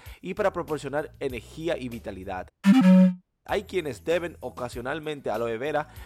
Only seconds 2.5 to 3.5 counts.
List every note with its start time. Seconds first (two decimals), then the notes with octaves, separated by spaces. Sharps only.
2.64 G3
2.73 C4
2.82 F#3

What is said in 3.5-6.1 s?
Hay quienes deben ocasionalmente aloe vera